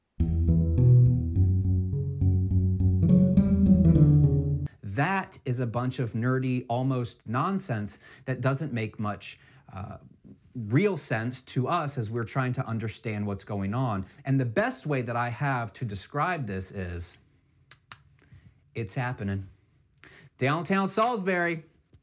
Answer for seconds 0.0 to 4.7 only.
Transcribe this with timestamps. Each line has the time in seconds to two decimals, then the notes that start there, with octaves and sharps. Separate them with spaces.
0.20 E2
0.48 E2 E3
0.78 B2
1.06 E2
1.36 F#2
1.64 F#2
1.93 C#3
2.21 F#2
2.51 F#2
2.80 F#2
3.03 E3
3.09 C#3 F#3
3.37 E2 G3
3.66 E2 F#3
3.85 E3
3.95 E2 D3
4.24 C#3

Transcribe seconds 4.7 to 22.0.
That is a bunch of nerdy, almost nonsense that doesn't make much. Uh, real sense to us as we're trying to understand what's going on. And the best way that I have to describe this is it's happening. Downtown Salisbury,